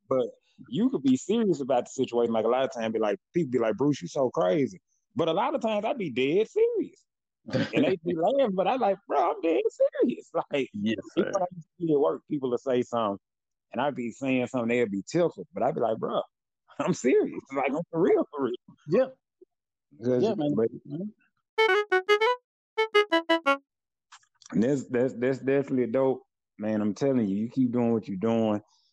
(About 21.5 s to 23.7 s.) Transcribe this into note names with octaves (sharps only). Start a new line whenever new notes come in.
A4
F#4
G#4
F#4
G#4
A4
B4
A4
G#4
E4
E4
C#4